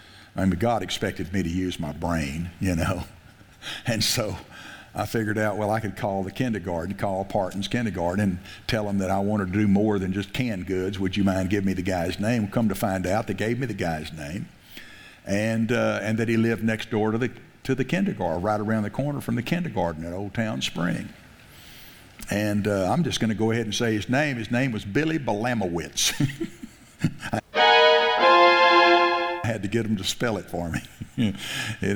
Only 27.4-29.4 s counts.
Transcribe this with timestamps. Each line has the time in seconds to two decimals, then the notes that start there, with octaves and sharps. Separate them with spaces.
27.55 A#4 D#5 F#5 G#5 A#5 B5
28.20 F4 C5 F5 G#5 A5 C6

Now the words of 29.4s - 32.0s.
had to get him to spell it for me. it